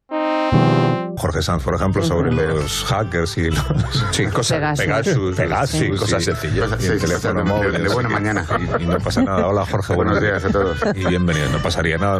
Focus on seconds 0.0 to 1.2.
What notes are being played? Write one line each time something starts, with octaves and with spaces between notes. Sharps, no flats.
C4 D#4
E2 B2 D#3 F3 G3 G4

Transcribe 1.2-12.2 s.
Jorge Sanz, por ejemplo, sobre los hackers y los... Sí, cosas, Pegasus. Pegasus, Pegasus, sí, cosas sí. sencillas. Y el Sí, teléfono de- móvil. de, buena mañana. Y, y no pasa nada. Hola, Jorge. Buenos días a todos. Y bienvenido. No pasaría nada,